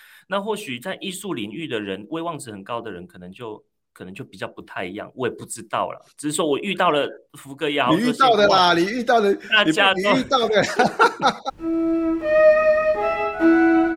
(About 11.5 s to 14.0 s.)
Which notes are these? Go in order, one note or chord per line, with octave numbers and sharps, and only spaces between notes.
E4
D#5
G#4 E5
E4 F#5